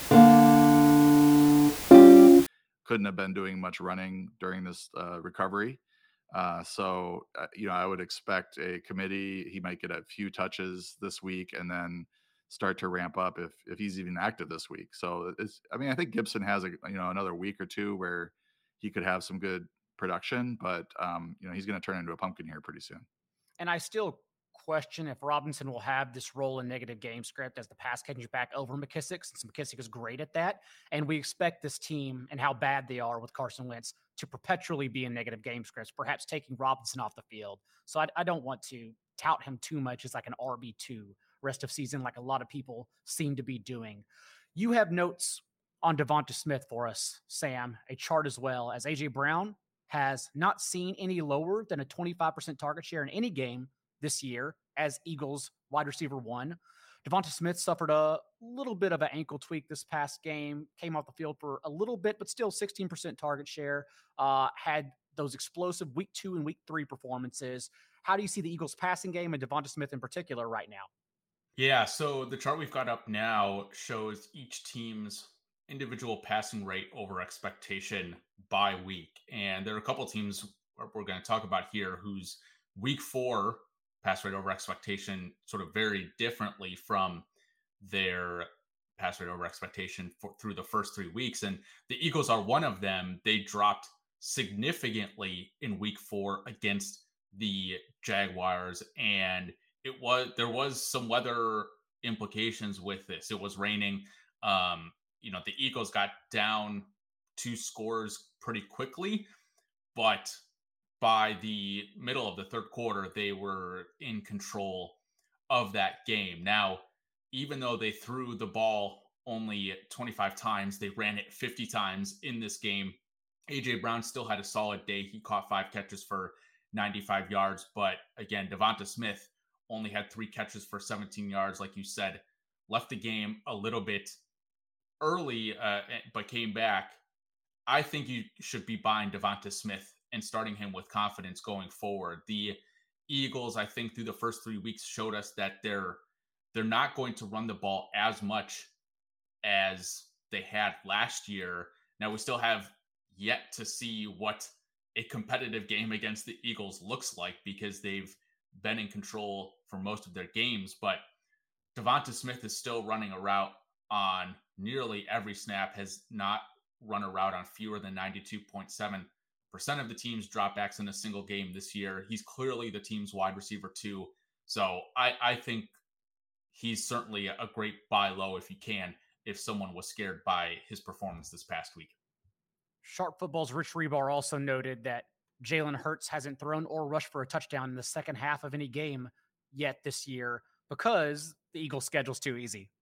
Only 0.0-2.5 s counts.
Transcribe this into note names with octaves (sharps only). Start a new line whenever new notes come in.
D3 A#3
G3 C#4 F4 G4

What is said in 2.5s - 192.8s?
couldn't have been doing much running during this uh, recovery. Uh, so, uh, you know, I would expect a committee. He might get a few touches this week and then start to ramp up if if he's even active this week. So it's I mean I think Gibson has a you know another week or two where he could have some good production, but um, you know he's going to turn into a pumpkin here pretty soon. And I still question if Robinson will have this role in negative game script as the pass catching back over McKissic, since McKissic is great at that. And we expect this team and how bad they are with Carson Wentz to perpetually be in negative game scripts, perhaps taking Robinson off the field. So I, I don't want to tout him too much as like an RB2 rest of season, like a lot of people seem to be doing. You have notes on Devonta Smith for us, Sam, a chart as well, as AJ Brown has not seen any lower than a 25% target share in any game this year as Eagles wide receiver one. Devonta Smith suffered a little bit of an ankle tweak this past game, came off the field for a little bit, but still 16% target share. Uh, had those explosive week two and week three performances. How do you see the Eagles passing game and Devonta Smith in particular right now? Yeah, so the chart we've got up now shows each team's individual passing rate over expectation by week. And there are a couple teams we're going to talk about here whose week four pass rate over expectation sort of very differently from their pass rate over expectation for, through the first three weeks. And the Eagles are one of them. They dropped significantly in week four against the Jaguars. And it was there was some weather implications with this. It was raining. Um, you know, the Eagles got down two scores pretty quickly, but by the middle of the third quarter, they were in control of that game. Now, even though they threw the ball only 25 times, they ran it 50 times in this game. AJ Brown still had a solid day. He caught five catches for 95 yards. But again, Devonta Smith only had three catches for 17 yards, like you said, left the game a little bit early, uh, but came back. I think you should be buying Devonta Smith and starting him with confidence going forward. The Eagles, I think, through the first three weeks showed us that they're they're not going to run the ball as much as they had last year. Now we still have yet to see what a competitive game against the Eagles looks like because they've been in control for most of their games. But Devonta Smith is still running a route on nearly every snap, has not run a route on fewer than 92.7% of the team's dropbacks in a single game this year. He's clearly the team's wide receiver, too. So I, I think he's certainly a great buy low if you can, if someone was scared by his performance this past week. Sharp Football's Rich Hribar also noted that Jalen Hurts hasn't thrown or rushed for a touchdown in the second half of any game yet this year because the Eagles' schedule's too easy.